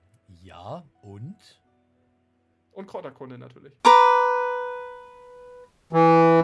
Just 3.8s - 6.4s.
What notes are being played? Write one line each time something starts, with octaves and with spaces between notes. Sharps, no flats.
B4 A#5 D6
E3